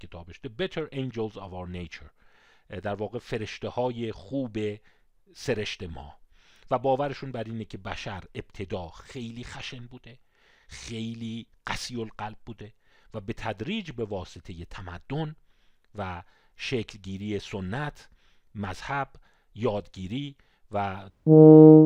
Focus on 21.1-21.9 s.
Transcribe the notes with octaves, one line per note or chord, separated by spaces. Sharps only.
D#3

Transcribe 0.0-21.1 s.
کتابش. The Better Angels of Our Nature. در واقع فرشته های خوب سرشت ما. و باورشون بر اینه که بشر ابتدا خیلی خشن بوده خیلی قسی القلب بوده و به تدریج به واسطه تمدن و شکلگیری سنت مذهب یادگیری و